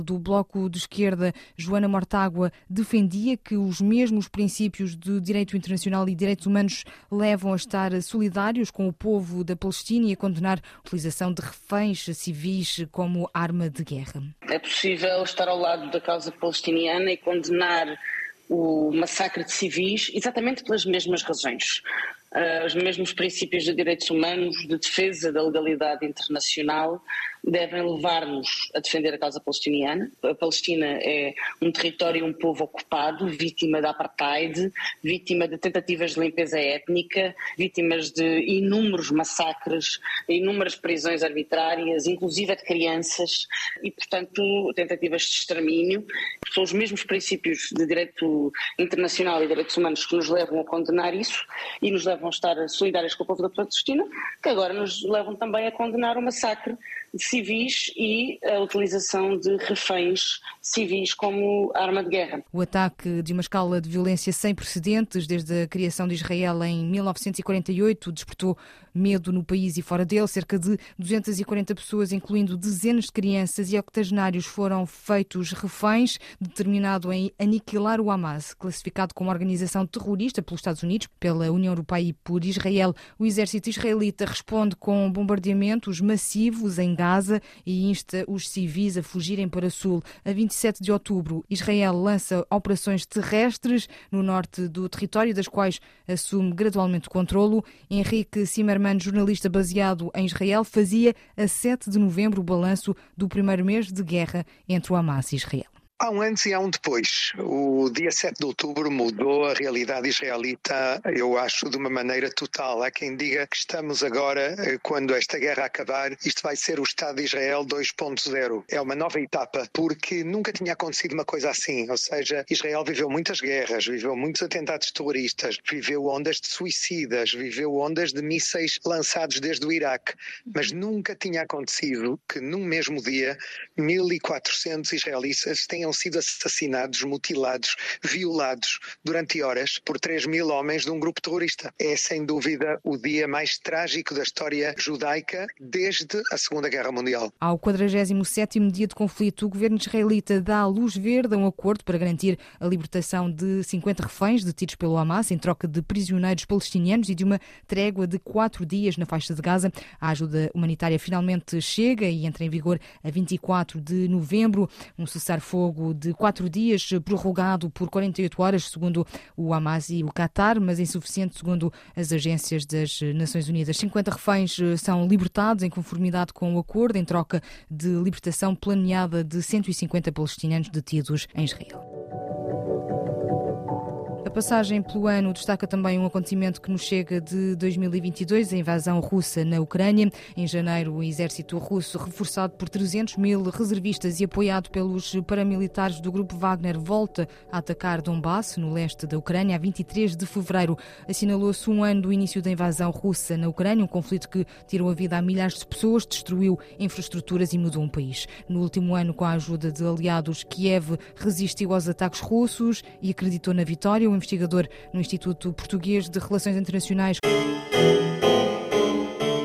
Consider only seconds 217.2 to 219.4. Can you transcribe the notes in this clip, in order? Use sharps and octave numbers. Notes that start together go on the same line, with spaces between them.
D3 A3 D4 G#4
E2 B2 B3 D4 G#4
A2 F3 G#3 B3
D2 D3 G#3
D3 A3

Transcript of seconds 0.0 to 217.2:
do Bloco de Esquerda, Joana Mortágua, defendia que os mesmos princípios de direito internacional e direitos humanos levam a estar solidários com o povo da Palestina e a condenar a utilização de reféns civis como arma de guerra. É possível estar ao lado da causa palestiniana e condenar o massacre de civis exatamente pelas mesmas razões uh, os mesmos princípios de direitos humanos, de defesa da legalidade internacional, devem levar-nos a defender a causa palestiniana. A Palestina é um território e um povo ocupado, vítima da apartheid, vítima de tentativas de limpeza étnica, vítimas de inúmeros massacres, inúmeras prisões arbitrárias, inclusive de crianças, e, portanto, tentativas de extermínio. São os mesmos princípios de direito internacional e direitos humanos que nos levam a condenar isso e nos levam vão estar solidárias com o povo da Palestina, que agora nos levam também a condenar o massacre civis e a utilização de reféns civis como arma de guerra. O ataque de uma escala de violência sem precedentes desde a criação de Israel em 1948 despertou medo no país e fora dele. Cerca de 240 pessoas, incluindo dezenas de crianças e octogenários, foram feitos reféns, determinado em aniquilar o Hamas, classificado como organização terrorista pelos Estados Unidos, pela União Europeia e por Israel. O exército israelita responde com bombardeamentos massivos em Gaza Gaza e insta os civis a fugirem para o sul. A 27 de outubro, Israel lança operações terrestres no norte do território, das quais assume gradualmente o controlo. Henrique Zimmermann, jornalista baseado em Israel, fazia a 7 de novembro o balanço do primeiro mês de guerra entre o Hamas e Israel. Há um antes e há um depois. O dia 7 de outubro mudou a realidade israelita, eu acho, de uma maneira total. Há quem diga que estamos agora, eh, quando esta guerra acabar, isto vai ser o Estado de Israel 2.0. É uma nova etapa, porque nunca tinha acontecido uma coisa assim. Ou seja, Israel viveu muitas guerras, viveu muitos atentados terroristas, viveu ondas de suicidas, viveu ondas de mísseis lançados desde o Iraque. Mas nunca tinha acontecido que num mesmo dia 1.400 israelitas tenham tenham sido assassinados, mutilados, violados durante horas por 3 mil homens de um grupo terrorista. É sem dúvida o dia mais trágico da história judaica desde a Segunda Guerra Mundial. Ao 47º dia de conflito, o governo israelita dá a luz verde a um acordo para garantir a libertação de 50 reféns detidos pelo Hamas em troca de prisioneiros palestinianos e de uma trégua de quatro dias na faixa de Gaza. A ajuda humanitária finalmente chega e entra em vigor a 24 de novembro. Um cessar-fogo de quatro dias, prorrogado por 48 horas, segundo o Hamas e o Qatar, mas insuficiente, segundo as agências das Nações Unidas. 50 reféns eh, são libertados em conformidade com o acordo, em troca de libertação planeada de 150 palestinianos detidos em Israel passagem pelo ano destaca também um acontecimento que nos chega de 2022, a invasão russa na Ucrânia. Em janeiro, o exército russo, reforçado por 300 mil reservistas e apoiado pelos paramilitares do grupo Wagner, volta a atacar Donbass, no leste da Ucrânia. A 23 de fevereiro assinalou-se um ano do início da invasão russa na Ucrânia, um conflito que tirou a vida a milhares de pessoas, destruiu infraestruturas e mudou um país. No último ano, com a ajuda de aliados, Kiev resistiu aos ataques russos e acreditou na vitória. O investigador no Instituto Português de Relações Internacionais,